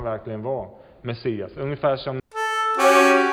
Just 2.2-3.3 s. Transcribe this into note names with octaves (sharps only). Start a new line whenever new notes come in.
A4
C#4 F#4 G4